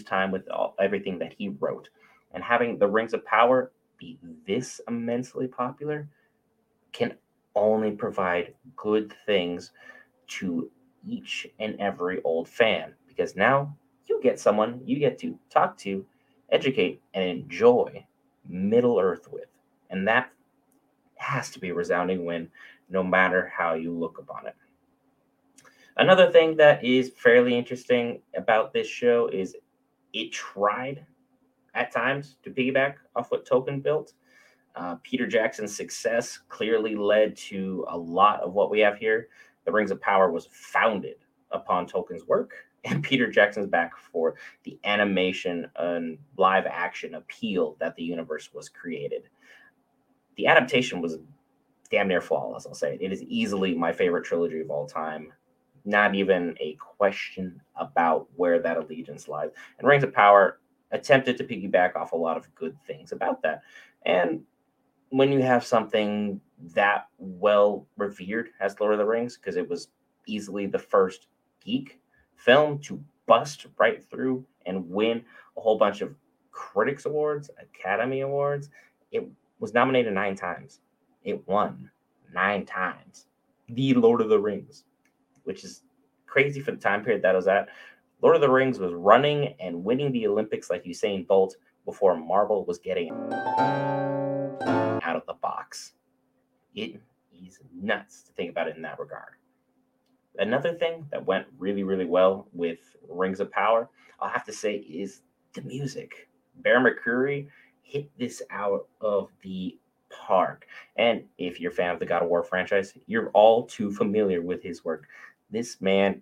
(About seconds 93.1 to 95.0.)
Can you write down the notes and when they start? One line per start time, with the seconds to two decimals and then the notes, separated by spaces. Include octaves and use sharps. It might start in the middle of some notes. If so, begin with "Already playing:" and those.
Already playing: A#2 G3 C#4
93.31 G5
93.46 A5
93.58 C#3 G3 C#4 G5
94.61 G5
94.66 A2 F3 C#4 A5